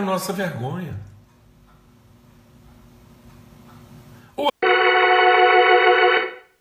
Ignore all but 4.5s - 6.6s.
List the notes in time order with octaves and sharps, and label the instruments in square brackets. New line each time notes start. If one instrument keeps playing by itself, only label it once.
[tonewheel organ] F#4 A4 B4 F#5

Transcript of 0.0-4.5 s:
nossa vergonha. Ou